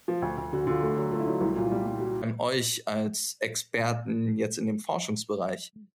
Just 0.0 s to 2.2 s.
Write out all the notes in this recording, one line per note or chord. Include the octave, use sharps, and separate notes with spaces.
F3
D2
D2
D3 F#4
D3 F4
A3 F#4
F#3
A3 F4
E4
F#3 D#4
C2 E4
A#2 F4
G3
G3
F#4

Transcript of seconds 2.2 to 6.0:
an euch als Experten jetzt in dem Forschungsbereich.